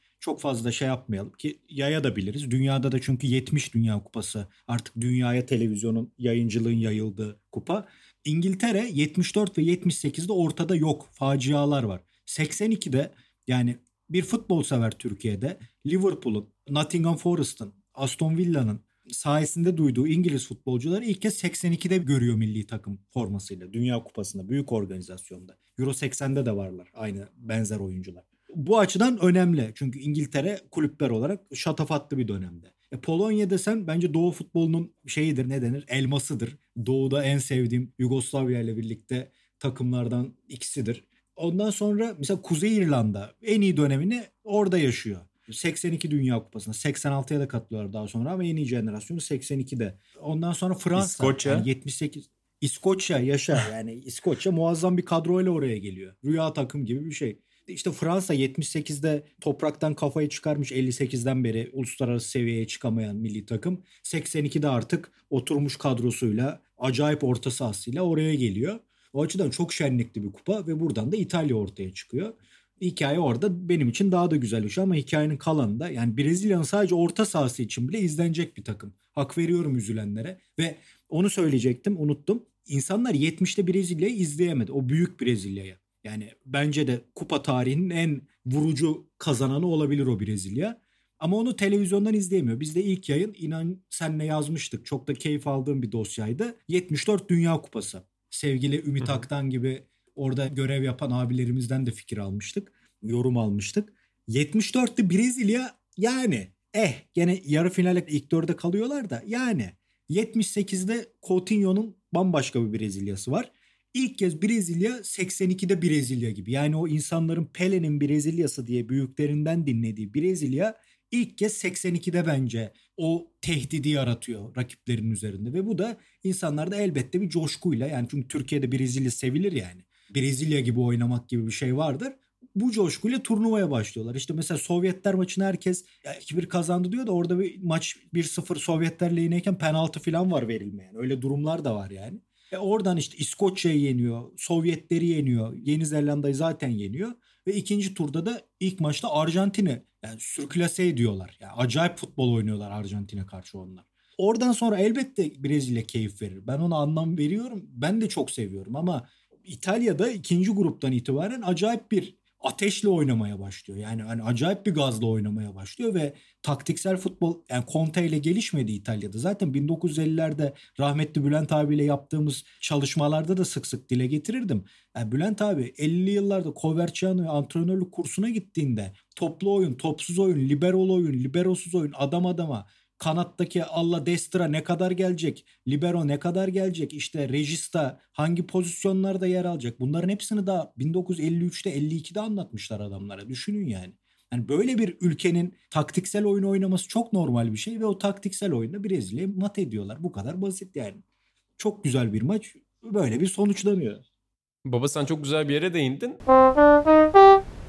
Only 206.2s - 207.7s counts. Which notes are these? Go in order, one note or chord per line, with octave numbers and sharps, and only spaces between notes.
C4
D4
D#4
G4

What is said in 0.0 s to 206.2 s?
Çok fazla şey yapmayalım ki yaya da biliriz. Dünyada da çünkü 70 Dünya Kupası artık dünyaya televizyonun yayıncılığın yayıldığı kupa. İngiltere 74 ve 78'de ortada yok. Facialar var. 82'de yani bir futbol sever Türkiye'de Liverpool'un, Nottingham Forest'ın, Aston Villa'nın sayesinde duyduğu İngiliz futbolcuları ilk kez 82'de görüyor milli takım formasıyla. Dünya Kupası'nda, büyük organizasyonda. Euro 80'de de varlar aynı benzer oyuncular. Bu açıdan önemli. Çünkü İngiltere kulüpler olarak şatafatlı bir dönemde. E, Polonya desen bence Doğu futbolunun şeyidir ne denir elmasıdır. Doğu'da en sevdiğim Yugoslavya ile birlikte takımlardan ikisidir. Ondan sonra mesela Kuzey İrlanda en iyi dönemini orada yaşıyor. 82 Dünya Kupası'na 86'ya da katılıyorlar daha sonra ama en iyi jenerasyonu 82'de. Ondan sonra Fransa İskoçya. yani 78 İskoçya yaşa yani İskoçya muazzam bir kadroyla oraya geliyor. Rüya takım gibi bir şey. İşte Fransa 78'de topraktan kafayı çıkarmış 58'den beri uluslararası seviyeye çıkamayan milli takım. 82'de artık oturmuş kadrosuyla acayip orta sahasıyla oraya geliyor. O açıdan çok şenlikli bir kupa ve buradan da İtalya ortaya çıkıyor. Hikaye orada benim için daha da güzel şey ama hikayenin kalanında yani Brezilya'nın sadece orta sahası için bile izlenecek bir takım. Hak veriyorum üzülenlere ve onu söyleyecektim unuttum. İnsanlar 70'te Brezilya'yı izleyemedi. O büyük Brezilya'ya. Yani bence de kupa tarihinin en vurucu kazananı olabilir o Brezilya. Ama onu televizyondan izleyemiyor. Biz de ilk yayın inan senle yazmıştık. Çok da keyif aldığım bir dosyaydı. 74 Dünya Kupası. Sevgili Ümit Aktan gibi orada görev yapan abilerimizden de fikir almıştık. Yorum almıştık. 74'te Brezilya yani eh gene yarı finale ilk dörde kalıyorlar da yani 78'de Coutinho'nun bambaşka bir Brezilyası var. İlk kez Brezilya 82'de Brezilya gibi. Yani o insanların Pele'nin Brezilyası diye büyüklerinden dinlediği Brezilya ilk kez 82'de bence o tehdidi yaratıyor rakiplerin üzerinde. Ve bu da insanlarda elbette bir coşkuyla yani çünkü Türkiye'de Brezilya sevilir yani. Brezilya gibi oynamak gibi bir şey vardır. Bu coşkuyla turnuvaya başlıyorlar. İşte mesela Sovyetler maçını herkes 2-1 kazandı diyor da orada bir maç 1-0 Sovyetler lehineyken penaltı falan var verilmeyen. Öyle durumlar da var yani. E oradan işte İskoçya'yı yeniyor, Sovyetleri yeniyor, Yeni Zelanda'yı zaten yeniyor. Ve ikinci turda da ilk maçta Arjantin'i yani sürklase ediyorlar. Yani acayip futbol oynuyorlar Arjantin'e karşı onlar. Oradan sonra elbette Brezilya keyif verir. Ben ona anlam veriyorum. Ben de çok seviyorum ama İtalya'da ikinci gruptan itibaren acayip bir ateşle oynamaya başlıyor. Yani hani acayip bir gazla oynamaya başlıyor ve taktiksel futbol yani Conte ile gelişmedi İtalya'da. Zaten 1950'lerde rahmetli Bülent abiyle yaptığımız çalışmalarda da sık sık dile getirirdim. Yani Bülent abi 50'li yıllarda Coverciano'ya antrenörlük kursuna gittiğinde toplu oyun, topsuz oyun, liberol oyun, liberosuz oyun, adam adama kanattaki Allah Destra ne kadar gelecek? Libero ne kadar gelecek? İşte Regista hangi pozisyonlarda yer alacak? Bunların hepsini daha 1953'te 52'de anlatmışlar adamlara. Düşünün yani. Yani böyle bir ülkenin taktiksel oyun oynaması çok normal bir şey ve o taktiksel oyunda Brezilya'yı mat ediyorlar. Bu kadar basit yani. Çok güzel bir maç. Böyle bir sonuçlanıyor. Baba sen çok güzel bir yere değindin.